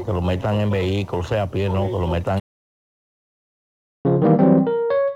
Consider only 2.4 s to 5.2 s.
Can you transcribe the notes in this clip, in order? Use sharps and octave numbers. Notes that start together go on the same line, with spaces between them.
C#3 F3
D#3 E3 G3 A#3
E3 F#3 G3 C4
A#4
C#5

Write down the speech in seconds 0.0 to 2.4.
que lo metan en vehículo, o sea, a pie no, que lo metan